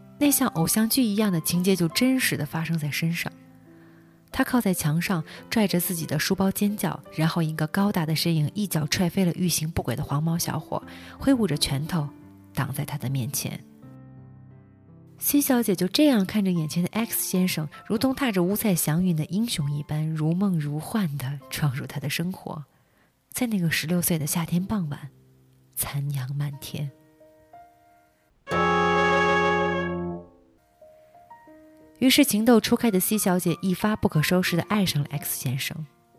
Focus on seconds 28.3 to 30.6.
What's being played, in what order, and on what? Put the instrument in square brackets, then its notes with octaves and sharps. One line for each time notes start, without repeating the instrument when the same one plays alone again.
[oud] F2 [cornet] G#4 [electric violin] C#5